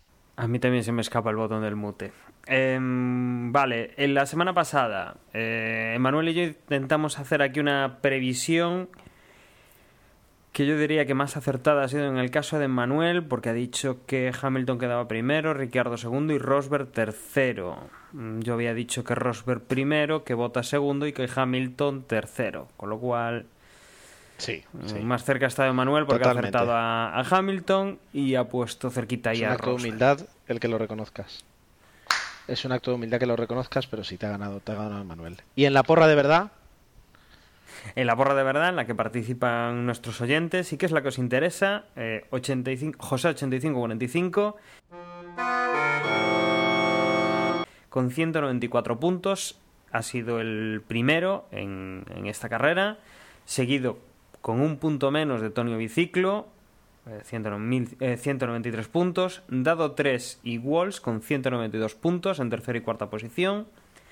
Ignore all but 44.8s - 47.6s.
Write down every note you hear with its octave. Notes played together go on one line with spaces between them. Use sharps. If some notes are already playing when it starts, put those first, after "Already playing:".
F3
B3 F4 B4
D3 A4 A#4
A2 C3 F3 C#6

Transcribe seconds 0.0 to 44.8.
A mí también se me escapa el botón del mute. Em, vale, en la semana pasada, eh, Emanuel y yo intentamos hacer aquí una previsión que yo diría que más acertada ha sido en el caso de Manuel, porque ha dicho que Hamilton quedaba primero, Ricciardo segundo y Rosberg tercero. Mm, yo había dicho que Rosberg primero, que Bottas segundo y que Hamilton tercero, con lo cual Sí, mm, sí. más cerca está de Manuel porque Totalmente. ha acertado a, a Hamilton y ha puesto cerquita Es ya un acto de humildad el que lo reconozcas. Es un acto de humildad que lo reconozcas, pero sí te ha ganado, te ha ganado Manuel. Y en la porra de verdad, En la porra de verdad, en la que participan nuestros oyentes, y que es la que os interesa, eh, 85, José 8545,